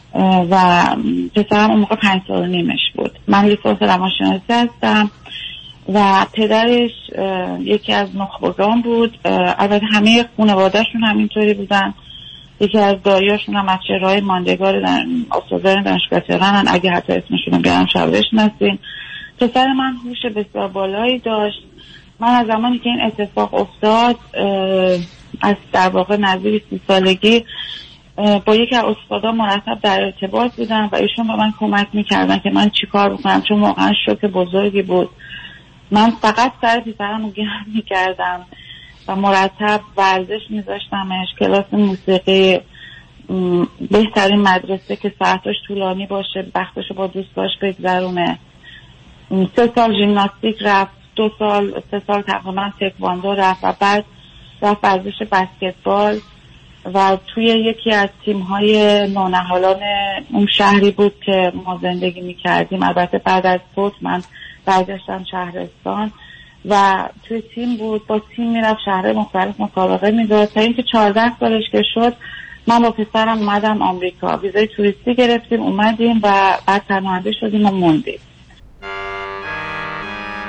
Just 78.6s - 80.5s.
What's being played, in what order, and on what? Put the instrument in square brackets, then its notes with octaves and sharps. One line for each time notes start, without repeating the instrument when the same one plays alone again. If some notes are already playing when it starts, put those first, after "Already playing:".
[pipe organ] G2 G3 F5
G2 D#3 G3 G#5
G#2 G3 G#5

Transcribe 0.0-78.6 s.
و پسرم اون موقع پنج سال و نیمش بود. من لیسانس روانشناسی هستم و پدرش یکی از نخبگان بود. البته همه خانوادهشون همینطوری بودن. یکی از دایاشون هم از چهرهای ماندگار استادان دانشگاه تهرانن اگه حتی اسمشون رو بیارم شب بشناسین پسر من هوش بسیار بالایی داشت. من از زمانی که این اتفاق افتاد از در واقع نزدیک سی سالگی با یکی از استادا مرتب در ارتباط بودم و ایشون به من کمک می‌کردن که من چیکار بکنم چون واقعا شوک بزرگی بود. من فقط سر پسرم گرم می‌کردم و مرتب ورزش میذاشتمش کلاس موسیقی بهترین مدرسه که ساعتش طولانی باشه وقتش با دوستاش بگذرونه. سه سال ژیمناستیک رفت. دو سال سه سال تقریبا تکواندو رفت و بعد رفت ورزش بسکتبال و توی یکی از تیم های نونهالان اون شهری بود که ما زندگی می کردیم البته بعد از فوت من برگشتم شهرستان و توی تیم بود. با تیم می‌رفت شهر مختلف مسابقه می‌داد تا اینکه 14 سالش که شد من با پسرم اومدم آمریکا. ویزای توریستی گرفتیم اومدیم و بعد پناهنده شدیم و موندیم.